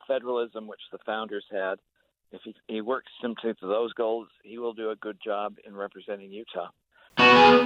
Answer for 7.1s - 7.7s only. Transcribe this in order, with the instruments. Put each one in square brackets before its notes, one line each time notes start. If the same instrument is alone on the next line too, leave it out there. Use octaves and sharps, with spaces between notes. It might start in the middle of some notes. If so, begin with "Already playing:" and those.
[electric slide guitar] B3 F#4
G#4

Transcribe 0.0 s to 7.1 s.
federalism, which the founders had, if he, he works simply to those goals, he will do a good job in representing Utah.